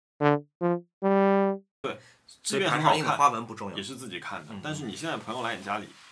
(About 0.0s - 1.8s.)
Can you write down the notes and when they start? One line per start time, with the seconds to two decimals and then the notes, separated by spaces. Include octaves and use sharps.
0.21 D3
0.62 F3
1.03 G3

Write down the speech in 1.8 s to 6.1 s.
对，这边盘上印的花纹不重要。也是自己看的，但是你现在朋友来你家里，